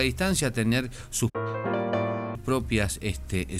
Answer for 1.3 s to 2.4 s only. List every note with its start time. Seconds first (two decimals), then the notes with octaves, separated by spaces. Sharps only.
1.35 A2 A#4
1.54 C5
1.64 G3 A#3 F4
1.73 D5
1.93 A2 D5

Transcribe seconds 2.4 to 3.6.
propias, este,